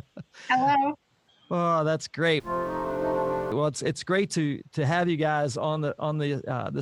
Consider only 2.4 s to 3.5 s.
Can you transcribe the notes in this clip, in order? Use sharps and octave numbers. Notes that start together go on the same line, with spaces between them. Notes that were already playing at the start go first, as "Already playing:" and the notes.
C3 F3 A3 F4
D#4
D4
D#4
D4
D4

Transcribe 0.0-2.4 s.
Hello. Oh, that's great.